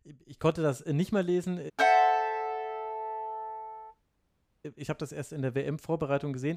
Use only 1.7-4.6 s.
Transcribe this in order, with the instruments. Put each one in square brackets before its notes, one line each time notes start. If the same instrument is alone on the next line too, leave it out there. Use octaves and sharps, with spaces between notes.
[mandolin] A4 C5 E5 F#5